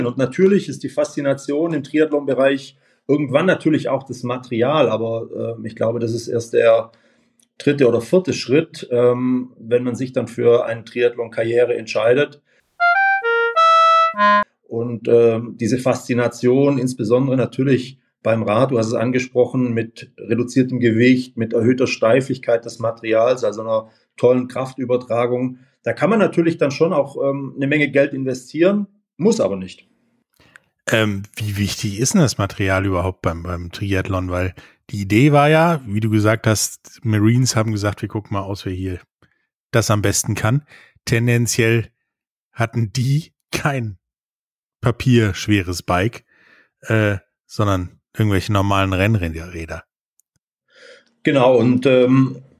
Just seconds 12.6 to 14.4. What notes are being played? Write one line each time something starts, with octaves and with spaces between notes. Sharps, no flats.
F5
G5
A#4
E5
G#3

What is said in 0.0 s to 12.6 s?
Und natürlich ist die Faszination im Triathlon-Bereich irgendwann natürlich auch das Material, aber äh, ich glaube, das ist erst der dritte oder vierte Schritt, ähm, wenn man sich dann für eine Triathlon-Karriere entscheidet.